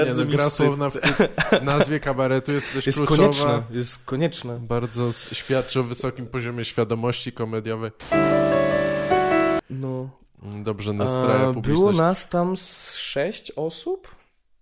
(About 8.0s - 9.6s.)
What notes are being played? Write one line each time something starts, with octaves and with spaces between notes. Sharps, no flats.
D2 D3 G3 C#4 E4 E5
D5
C#5
D5
F#4 F#5
E4 E5